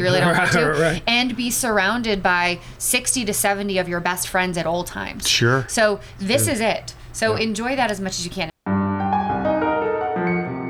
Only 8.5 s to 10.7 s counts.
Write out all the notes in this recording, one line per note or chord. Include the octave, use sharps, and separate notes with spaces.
G2
G5
G#5
C2
D#4
A#4
A4
F#5
F3
C#7
C3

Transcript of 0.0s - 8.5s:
really don't want to. Right, right. And be surrounded by 60 to 70 of your best friends at all times. Sure. So this is it. So enjoy that as much as you can.